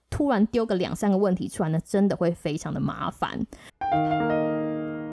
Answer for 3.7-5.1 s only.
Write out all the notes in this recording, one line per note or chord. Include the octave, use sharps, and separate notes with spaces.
G5
D#3 F5
F5
A#3
D#5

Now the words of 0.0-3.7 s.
突然丢个两三个问题出来呢，真的会非常的麻烦。